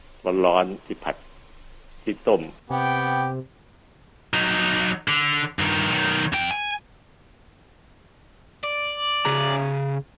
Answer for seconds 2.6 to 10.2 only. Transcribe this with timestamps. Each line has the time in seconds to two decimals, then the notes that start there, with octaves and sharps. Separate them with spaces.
2.70 C3 B3 G4 G5
4.34 F#3 D#4
5.08 D3
5.59 G2 D#3
5.90 B1 D#3
6.33 F2 G5
6.51 G#5
8.64 D5
9.25 C#3 G#4 A#5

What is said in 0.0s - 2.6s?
ร้อนๆที่ผัดที่ต้ม